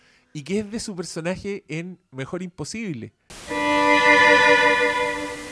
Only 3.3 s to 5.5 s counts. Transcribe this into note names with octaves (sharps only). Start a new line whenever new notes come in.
D4 B4